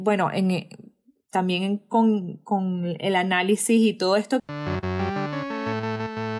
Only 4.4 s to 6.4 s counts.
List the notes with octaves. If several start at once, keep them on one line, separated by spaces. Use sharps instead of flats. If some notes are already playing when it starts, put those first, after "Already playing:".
D3
F#2
F#2
G3
D3
C#4
A3
A2
A3
A3
A2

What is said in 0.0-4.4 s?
bueno, en, también con, con, el análisis y todo esto